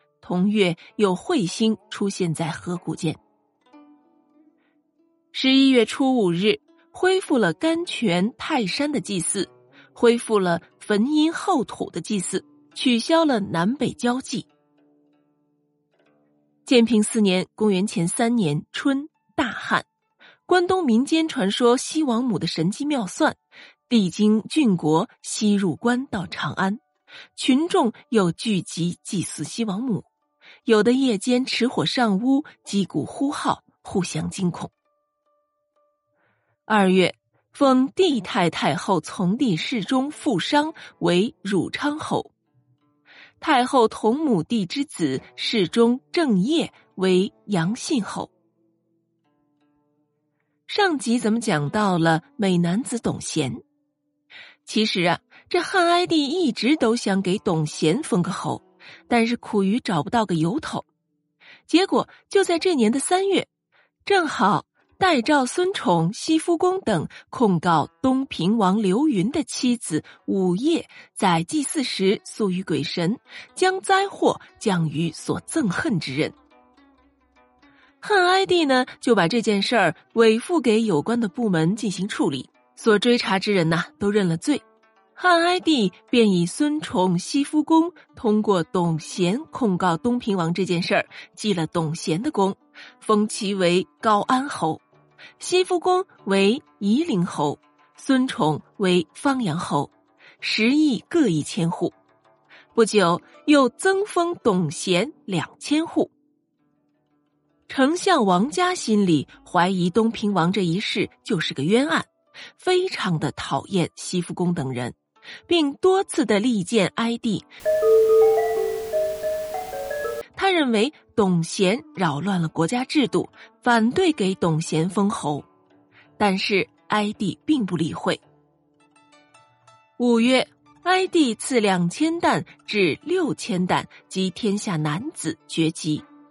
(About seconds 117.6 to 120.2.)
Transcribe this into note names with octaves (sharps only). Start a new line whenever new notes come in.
D#5
A4
A4
G5
F5
G4
D#5
D#5
F#5
C#5
D5
A#4